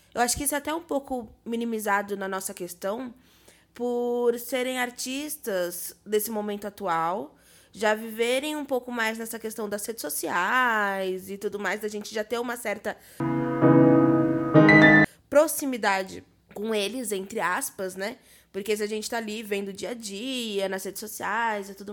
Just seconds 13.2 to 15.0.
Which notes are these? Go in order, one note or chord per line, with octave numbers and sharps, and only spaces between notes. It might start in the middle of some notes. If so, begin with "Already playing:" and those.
Already playing: C#3 E3 B3
C#3 E3 B3 D#4
D#3 G#3 D#4
B6
A6